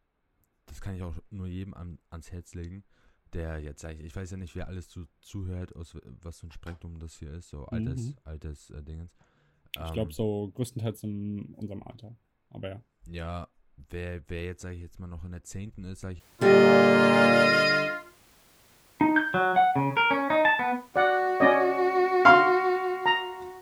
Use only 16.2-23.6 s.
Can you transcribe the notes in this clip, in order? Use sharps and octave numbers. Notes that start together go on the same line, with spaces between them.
A#2 D3 G3 F4 D#5
D#4
G6
F#3
F#5
C#3
A#4
C#4
D#4
A5
B3
F#4 D5 F#5
C#4 D5 D#5
F5 C6
A#5